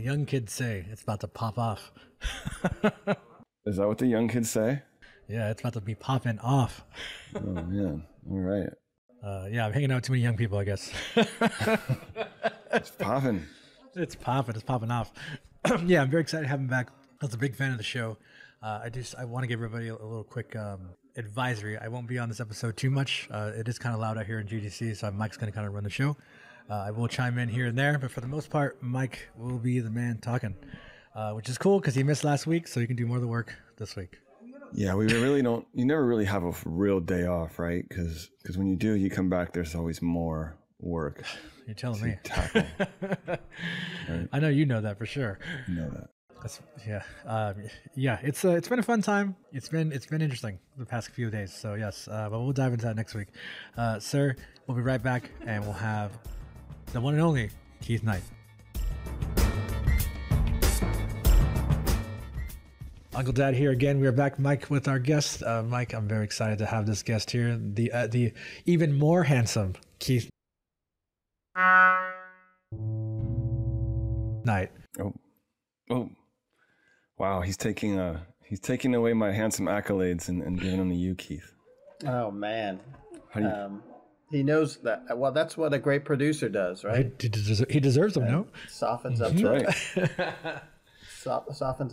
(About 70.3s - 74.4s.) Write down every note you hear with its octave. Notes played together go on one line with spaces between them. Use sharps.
F#3
A2
C2 B2